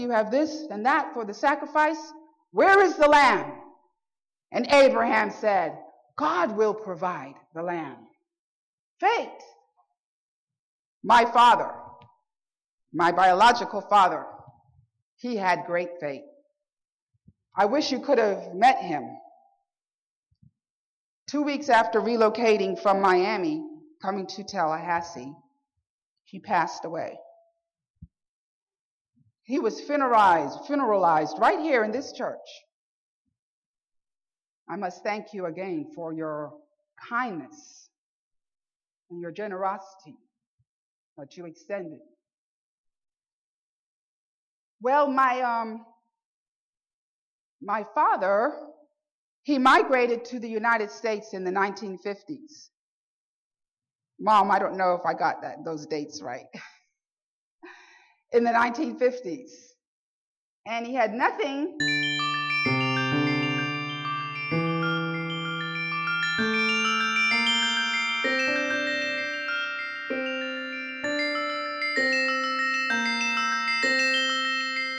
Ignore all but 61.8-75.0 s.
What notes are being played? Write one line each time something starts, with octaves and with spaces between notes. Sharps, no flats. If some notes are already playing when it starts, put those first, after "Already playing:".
Already playing: D3 A6
D7
G7
D6
A6
D7
C3 C7
F7
G6
D3 G6
C7
F7
G6
D7
G7
D6
G6
D7
E3 C7
G7
F6
F6
C7
G7
F6
A6
D7
D6
F6
A6
A3 G6
D7
F7
E6
G6
D7
A#3 C7
G7
G6
G6
C7
G7
C4 A#6
E7
D4
G6
D4 G6
A#6
E7
C7
F7
F6
F6
C7
F7
C4 D7
F7
A6
A6
D7
F7
D4 A6
C7
E6
E6
A6
C7
C4 A#6
E7
E6
E6
A#6
E7
A#3 G6
C7
E7
E6
G6
C7
C4 A#6
E7
G7
E6
A#6
E7
C7